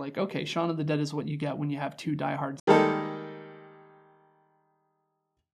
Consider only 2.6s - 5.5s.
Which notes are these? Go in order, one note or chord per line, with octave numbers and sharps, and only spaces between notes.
D#3 G3 G#3 A#3 D#4 A4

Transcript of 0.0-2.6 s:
like, okay, Shaun of the Dead is what you get when you have two diehard